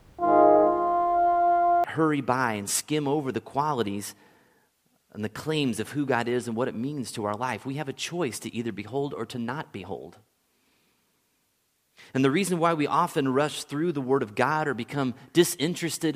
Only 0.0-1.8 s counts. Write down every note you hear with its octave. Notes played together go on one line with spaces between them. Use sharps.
G#2 D#3 G#3 F4
F4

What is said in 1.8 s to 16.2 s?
Hurry by and skim over the qualities and the claims of who God is and what it means to our life. We have a choice to either behold or to not behold. And the reason why we often rush through the Word of God or become disinterested